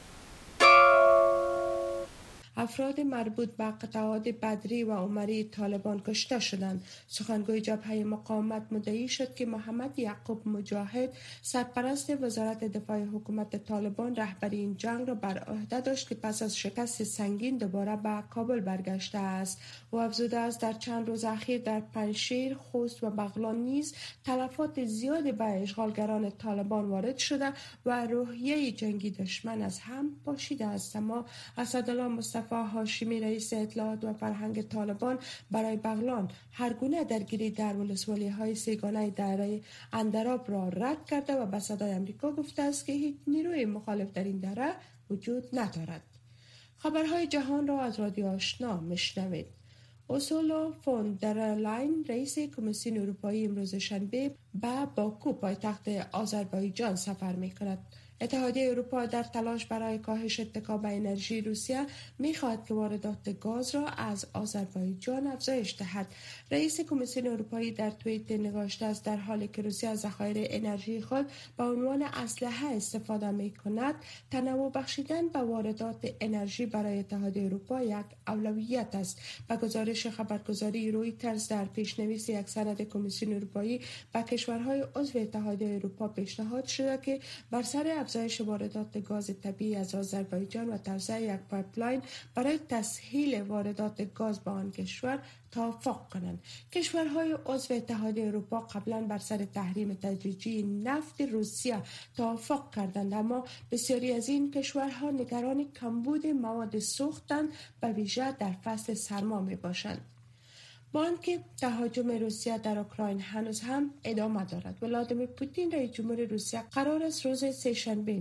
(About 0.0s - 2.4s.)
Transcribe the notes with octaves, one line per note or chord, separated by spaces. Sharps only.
F4 C#5 E5 D6